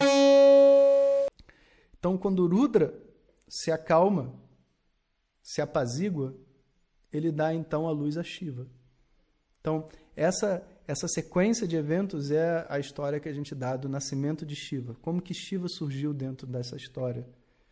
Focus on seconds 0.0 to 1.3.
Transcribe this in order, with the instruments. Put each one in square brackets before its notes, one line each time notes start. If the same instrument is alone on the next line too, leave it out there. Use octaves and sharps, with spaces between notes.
[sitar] C#4